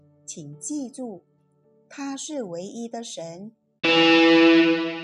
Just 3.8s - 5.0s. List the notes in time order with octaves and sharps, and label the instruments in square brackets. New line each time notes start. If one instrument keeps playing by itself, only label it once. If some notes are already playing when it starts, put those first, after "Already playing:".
[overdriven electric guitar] E3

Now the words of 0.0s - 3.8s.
请记住，他是唯一的神，